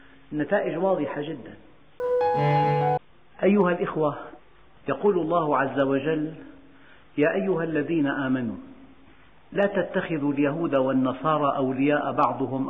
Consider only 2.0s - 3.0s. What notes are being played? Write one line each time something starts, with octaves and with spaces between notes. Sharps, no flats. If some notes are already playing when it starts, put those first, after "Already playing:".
Already playing: B4
G#5
D3
G#5
F#5